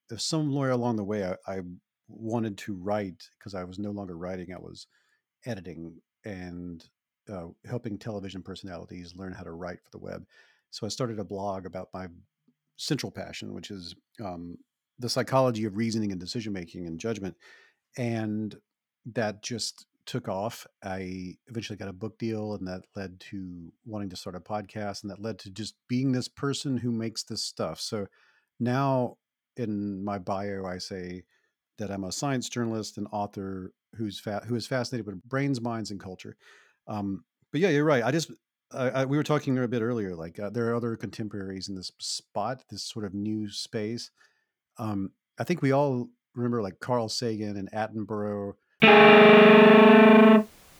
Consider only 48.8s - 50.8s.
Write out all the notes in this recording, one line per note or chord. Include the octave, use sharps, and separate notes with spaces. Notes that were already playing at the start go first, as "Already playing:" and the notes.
A3 G#4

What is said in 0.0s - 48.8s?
somewhere along the way, I, I wanted to write because I was no longer writing; I was editing and uh, helping television personalities learn how to write for the web. So I started a blog about my central passion, which is um, the psychology of reasoning and decision making and judgment, and that just took off. I eventually got a book deal, and that led to wanting to start a podcast, and that led to just being this person who makes this stuff. So now in my bio, I say that I'm a science journalist and author who's fa- who is fascinated with brains, minds, and culture. Um, but yeah, you're right. I just I, we were talking a bit earlier. Like uh, there are other contemporaries in this spot, this sort of new space. Um, I think we all remember like Carl Sagan and Attenborough.